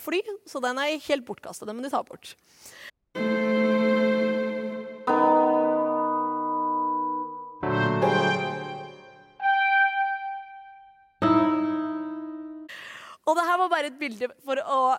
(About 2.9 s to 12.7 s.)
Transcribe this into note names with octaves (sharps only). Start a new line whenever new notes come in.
A3 C5
D#3 B3
A#2 D3 F#3 A3 C5
G3 G#4 C5 G5
G5
D#4 E4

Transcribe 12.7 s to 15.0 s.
Og det her var bare et bilde for å